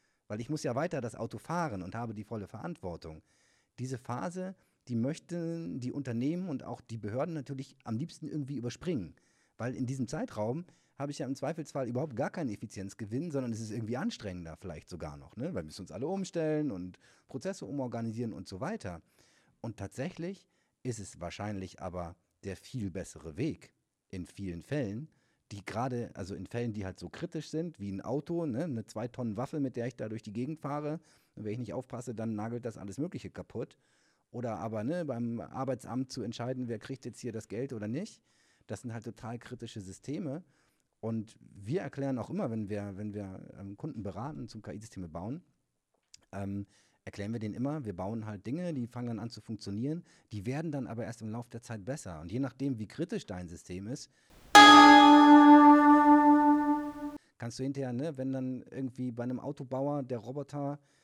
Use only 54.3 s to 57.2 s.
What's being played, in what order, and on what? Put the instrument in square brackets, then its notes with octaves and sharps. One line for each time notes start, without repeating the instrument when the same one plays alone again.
[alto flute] D4 [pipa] G#4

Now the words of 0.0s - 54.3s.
weil ich muss ja weiter das Auto fahren und habe die volle Verantwortung. Diese Phase, die möchten die Unternehmen und auch die Behörden natürlich am liebsten irgendwie überspringen. Weil in diesem Zeitraum habe ich ja im Zweifelsfall überhaupt gar keinen Effizienzgewinn, sondern es ist irgendwie anstrengender vielleicht sogar noch, ne? weil wir müssen uns alle umstellen und Prozesse umorganisieren und so weiter. Und tatsächlich ist es wahrscheinlich aber der viel bessere Weg in vielen Fällen, die gerade, also in Fällen, die halt so kritisch sind, wie ein Auto, ne, eine zwei Tonnen Waffe, mit der ich da durch die Gegend fahre, und wenn ich nicht aufpasse, dann nagelt das alles Mögliche kaputt. Oder aber ne, beim Arbeitsamt zu entscheiden, wer kriegt jetzt hier das Geld oder nicht. Das sind halt total kritische Systeme. Und wir erklären auch immer, wenn wir, wenn wir ähm, Kunden beraten, zum KI-Systeme bauen, ähm, erklären wir denen immer, wir bauen halt Dinge, die fangen dann an zu funktionieren, die werden dann aber erst im Laufe der Zeit besser. Und je nachdem, wie kritisch dein System ist,